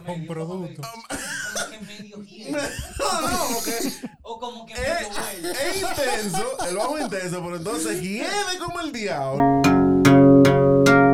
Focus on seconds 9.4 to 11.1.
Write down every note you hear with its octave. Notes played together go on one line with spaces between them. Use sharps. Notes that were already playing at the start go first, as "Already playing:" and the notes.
Already playing: C#3 A#3
F#2
C#3
C#3
A#3 A#4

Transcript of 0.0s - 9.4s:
Con producto. No, no, porque O como que es, es intenso, el bajo intenso, pero entonces hiede como el diablo.